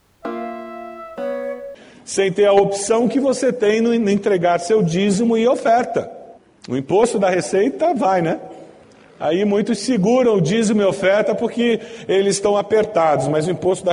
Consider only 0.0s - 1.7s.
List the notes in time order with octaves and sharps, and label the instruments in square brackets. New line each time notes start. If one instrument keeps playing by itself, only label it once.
[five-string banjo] A#3 F4 [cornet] E5
[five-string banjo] B3 [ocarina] C#5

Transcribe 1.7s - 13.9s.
sem ter a opção que você tem no entregar seu dízimo e oferta. O imposto da receita vai, né? Aí muitos seguram o dízimo e oferta porque eles estão apertados, mas o imposto da